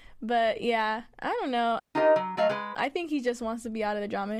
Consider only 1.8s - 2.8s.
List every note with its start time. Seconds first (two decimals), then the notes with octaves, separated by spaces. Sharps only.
1.95 D#4 F4 G4 A#4 D#5
2.16 F#3
2.37 F#3 A3 D#5 F5
2.49 G#3 B4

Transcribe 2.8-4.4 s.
I think he just wants to be out of the drama.